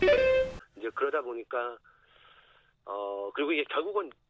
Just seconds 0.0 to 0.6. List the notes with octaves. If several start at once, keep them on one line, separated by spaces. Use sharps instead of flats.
F#4
D5
B4
C5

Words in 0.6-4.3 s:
이제 그러다 보니까 어 그리고 이게 결국은